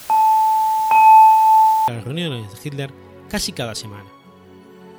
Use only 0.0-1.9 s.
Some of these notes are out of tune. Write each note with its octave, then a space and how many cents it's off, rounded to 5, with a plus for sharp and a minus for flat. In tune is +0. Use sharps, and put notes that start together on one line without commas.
A5 -10
A5 -5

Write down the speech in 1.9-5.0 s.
a las reuniones de Hitler casi cada semana.